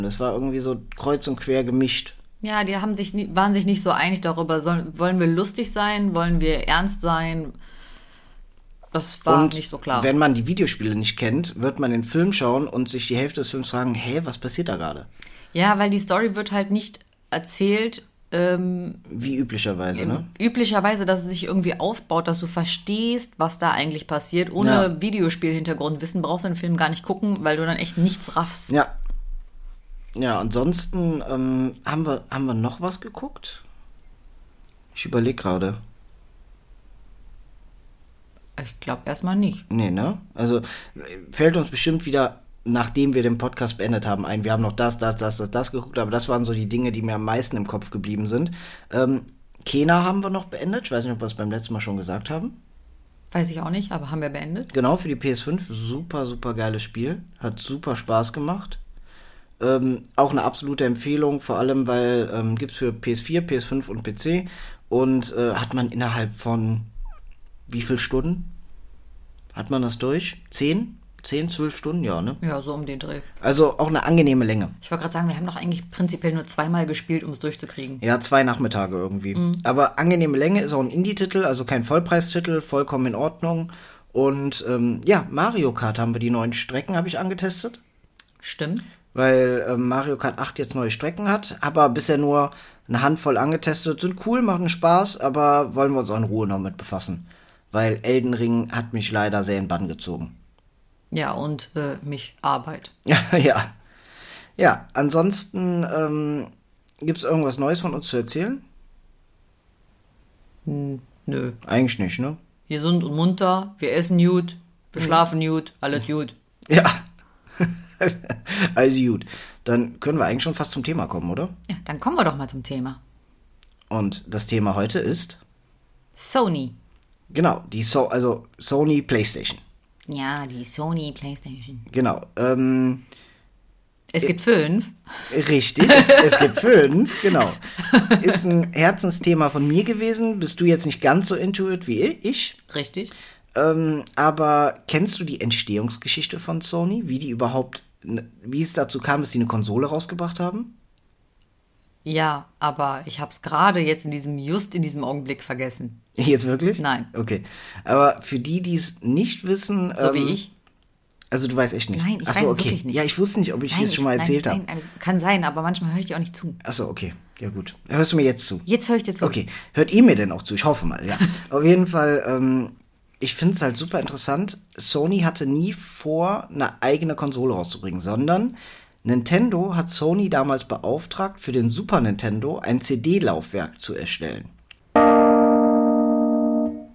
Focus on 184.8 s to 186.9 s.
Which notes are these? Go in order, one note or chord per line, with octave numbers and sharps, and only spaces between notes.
A#3 D4 D#5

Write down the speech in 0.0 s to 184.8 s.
Das war irgendwie so kreuz und quer gemischt. Ja, die haben sich waren sich nicht so einig darüber, sollen, wollen wir lustig sein, wollen wir ernst sein. Das war und nicht so klar. wenn man die Videospiele nicht kennt, wird man den Film schauen und sich die Hälfte des Films fragen, hä, was passiert da gerade? ja, weil die Story wird halt nicht erzählt, ähm, Wie üblicherweise, ne? üblicherweise, dass es sich irgendwie aufbaut, dass du verstehst, was da eigentlich passiert. Ohne Ja. Videospiel-Hintergrundwissen brauchst du den Film gar nicht gucken, weil du dann echt nichts raffst. Ja. Ja, ansonsten ähm, haben wir haben wir noch was geguckt? Ich überlege gerade. Ich glaube erstmal nicht. Nee, ne? Also fällt uns bestimmt wieder, nachdem wir den Podcast beendet haben, ein. Wir haben noch das, das, das, das, das geguckt, aber das waren so die Dinge, die mir am meisten im Kopf geblieben sind. Ähm, Kena haben wir noch beendet. Ich weiß nicht, ob wir es beim letzten Mal schon gesagt haben. Weiß ich auch nicht, aber haben wir beendet. Genau, für die PS5. Super, super geiles Spiel. Hat super Spaß gemacht. Ähm, auch eine absolute Empfehlung, vor allem, weil ähm, gibt's für PS4, PS5 und PC. Und äh, hat man innerhalb von wie viel Stunden? Hat man das durch? Zehn? 10, 12 Stunden, ja, ne? Ja, so um den Dreh. Also auch eine angenehme Länge. Ich wollte gerade sagen, wir haben doch eigentlich prinzipiell nur zweimal gespielt, um es durchzukriegen. Ja, zwei Nachmittage irgendwie. Aber angenehme Länge ist auch ein Indie-Titel, also kein Vollpreistitel, vollkommen in Ordnung. Und ähm, ja, Mario Kart haben wir die neuen Strecken, habe ich angetestet. Stimmt. Weil ähm, Mario Kart 8 jetzt neue Strecken hat, aber bisher nur eine Handvoll angetestet. Sind cool, machen Spaß, aber wollen wir uns auch in Ruhe noch mit befassen. Weil Elden Ring hat mich leider sehr in Bann gezogen. Ja, und äh, mich Arbeit. Ja, ja. Ja, ansonsten ähm, gibt es irgendwas Neues von uns zu erzählen? Nö. Eigentlich nicht, ne? Gesund und munter, wir essen gut, wir schlafen gut, alles gut. Ja. also gut. Dann können wir eigentlich schon fast zum Thema kommen, oder? Ja, dann kommen wir doch mal zum Thema. Und das Thema heute ist, Sony. genau, die so also Sony PlayStation. Ja, die Sony PlayStation. Genau. Ähm, Es gibt fünf. richtig, es, es gibt fünf, genau. Ist ein Herzensthema von mir gewesen. Bist du jetzt nicht ganz so intuit wie ich? Richtig. Ähm, aber kennst du die Entstehungsgeschichte von Sony? Wie die überhaupt, wie es dazu kam, dass sie eine Konsole rausgebracht haben? Ja, aber ich hab's gerade jetzt in diesem, just in diesem Augenblick vergessen. Jetzt wirklich? Nein. Okay. Aber für die, die es nicht wissen. So ähm, wie ich. Also du weißt echt nicht. Nein, ich Ach weiß es okay. wirklich nicht. Ja, ich wusste nicht, ob ich Nein, es schon mal ich- erzählt habe. Also, kann sein, aber manchmal höre ich dir auch nicht zu. Achso, okay. Ja, gut. Hörst du mir jetzt zu? Jetzt höre ich dir zu. Okay. Hört ihr mir denn auch zu? Ich hoffe mal, ja. Auf jeden Fall, ähm, ich finde es halt super interessant. Sony hatte nie vor, eine eigene Konsole rauszubringen, sondern Nintendo hat Sony damals beauftragt, für den Super Nintendo ein CD-Laufwerk zu erstellen.